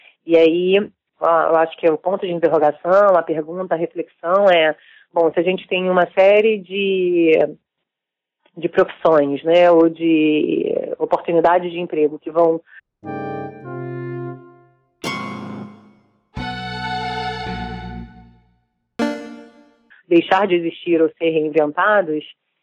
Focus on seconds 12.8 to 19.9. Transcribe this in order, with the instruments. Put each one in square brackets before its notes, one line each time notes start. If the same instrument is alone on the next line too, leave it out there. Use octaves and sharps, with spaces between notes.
[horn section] G2 C#3 A3 D#4 D5 G5
C3 F4
[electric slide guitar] G#2 C3 F3 [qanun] F5 C6 C#6
[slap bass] B1 B3 [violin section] A4 F#5
[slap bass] A#1 A#2 F#3
[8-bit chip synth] A#3 D4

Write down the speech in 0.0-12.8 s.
E aí, eu acho que o ponto de interrogação, a pergunta, a reflexão é, bom, se a gente tem uma série de, de profissões, né, ou de oportunidades de emprego que vão